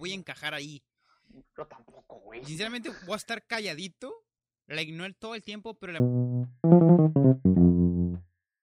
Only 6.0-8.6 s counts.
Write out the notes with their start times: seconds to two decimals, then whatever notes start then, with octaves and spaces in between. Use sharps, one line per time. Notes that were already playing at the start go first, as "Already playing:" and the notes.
Already playing: B2
6.64 E3
6.72 F3
6.81 E3
6.89 F3
6.99 D#3
7.16 C#3
7.24 C3
7.45 F#2
7.56 F2